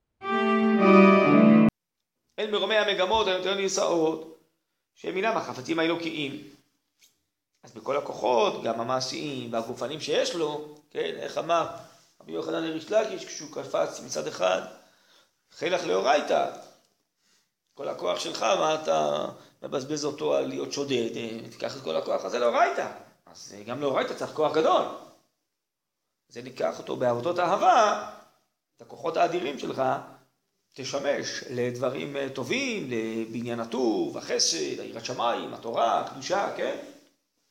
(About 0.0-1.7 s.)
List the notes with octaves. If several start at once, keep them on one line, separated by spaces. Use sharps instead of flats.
A3 G4
G3 E4 F#4 D5 D#5
D3 E3 A3